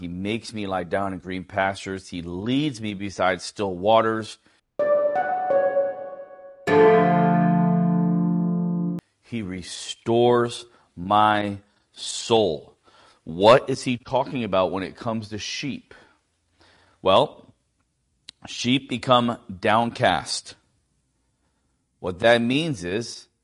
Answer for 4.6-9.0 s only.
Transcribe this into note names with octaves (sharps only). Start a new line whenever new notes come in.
D5
F#5
C#5
D3 F3 A3